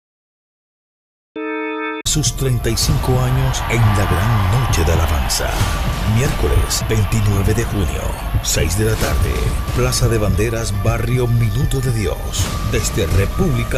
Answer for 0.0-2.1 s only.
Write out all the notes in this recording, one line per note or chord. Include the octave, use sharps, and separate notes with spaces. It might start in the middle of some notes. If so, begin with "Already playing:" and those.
D#4 A4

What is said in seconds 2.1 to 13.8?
sus 35 años en la gran noche de alabanza. Miércoles 29 de junio 6 de la tarde, Plaza de Banderas, Barrio Minuto de Dios, desde República